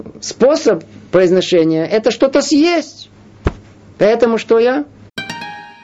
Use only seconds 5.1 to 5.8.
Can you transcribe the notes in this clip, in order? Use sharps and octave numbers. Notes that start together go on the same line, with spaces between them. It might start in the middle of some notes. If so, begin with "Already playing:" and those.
G5
A#5
G#5